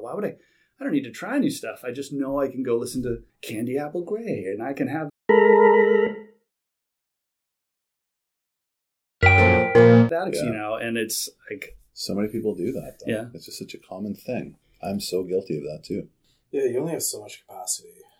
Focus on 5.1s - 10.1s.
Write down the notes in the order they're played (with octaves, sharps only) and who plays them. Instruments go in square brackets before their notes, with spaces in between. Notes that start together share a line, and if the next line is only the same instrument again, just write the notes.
[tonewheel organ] G#3 A4 A#4 A#5 B5
[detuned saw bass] F#2 [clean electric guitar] A#4 G5 [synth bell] B6
[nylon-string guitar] A#2 F3 A4
[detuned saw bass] A#2 [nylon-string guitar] F3 B4 [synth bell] A#4